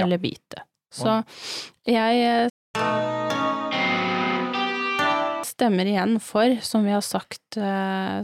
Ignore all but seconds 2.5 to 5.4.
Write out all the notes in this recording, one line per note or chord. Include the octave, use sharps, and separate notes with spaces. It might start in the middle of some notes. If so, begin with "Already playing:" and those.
B2 A3 D#4
C#4
F#3 B3 C4
G4
D4 E4